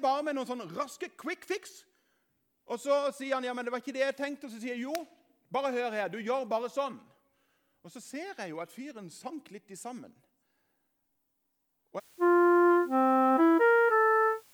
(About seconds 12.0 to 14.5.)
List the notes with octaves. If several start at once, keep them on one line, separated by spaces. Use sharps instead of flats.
F4
C4
E4
A#4
A4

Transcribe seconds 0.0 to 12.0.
bare med noen sånne raske quick fix. Og så sier han ja, men det var ikke det jeg tenkte. Og så sier jeg jo, bare hør her, du gjør bare sånn. Og så ser jeg jo at fyren sank litt i sammen. Og